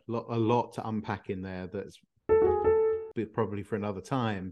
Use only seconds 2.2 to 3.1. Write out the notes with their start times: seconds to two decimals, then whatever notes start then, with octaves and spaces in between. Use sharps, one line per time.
2.29 A4
2.42 F#4
2.46 G#4
2.64 A4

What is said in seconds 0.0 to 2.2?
a lot to unpack in there. That's